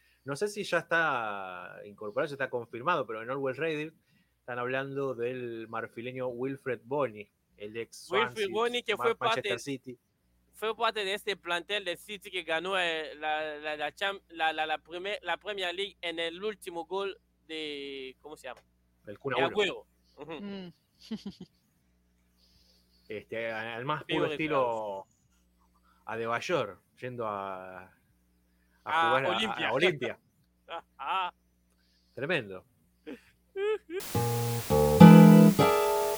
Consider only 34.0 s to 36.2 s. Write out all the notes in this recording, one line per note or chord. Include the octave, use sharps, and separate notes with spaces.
A#2
D2
E3 G#3 D4 E4 A#4 B4
G#4 A#4 D5 E5 G5 A5